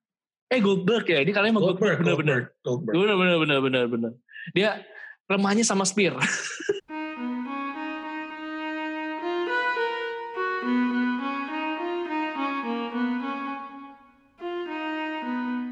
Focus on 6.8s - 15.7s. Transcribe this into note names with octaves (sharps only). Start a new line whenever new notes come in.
D#4
B3
C#4
D#4
D#4
D#4
F4
B4
A#4
F#4
B3
B3
C#4
D#4
F4
D#4
C#4
A#3
B3
C#4
F4
D#4
B3